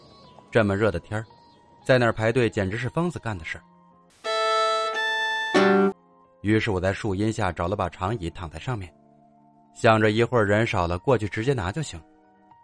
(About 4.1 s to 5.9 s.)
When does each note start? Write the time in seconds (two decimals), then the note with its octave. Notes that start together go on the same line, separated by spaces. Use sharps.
4.24 A4 E5
4.95 A5
5.55 G3 D4 F#4